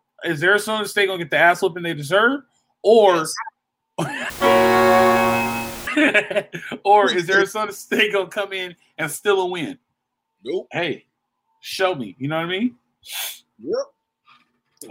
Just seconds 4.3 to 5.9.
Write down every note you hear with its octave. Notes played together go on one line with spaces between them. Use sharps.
A#2 C#4 E4 F#4 A#4 C#5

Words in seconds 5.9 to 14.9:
or is Arizona State gonna come in and still a win? Nope. Hey, show me. You know what I mean? Yep.